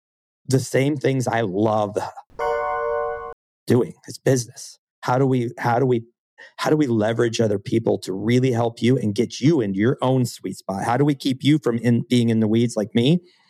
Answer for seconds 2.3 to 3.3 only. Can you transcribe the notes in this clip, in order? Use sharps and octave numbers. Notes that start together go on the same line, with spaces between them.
A#4 D5 F#5 C6 C#6 F#6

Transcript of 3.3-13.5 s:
doing. It's business. How do we, how do we, how do we leverage other people to really help you and get you into your own sweet spot? How do we keep you from in, being in the weeds like me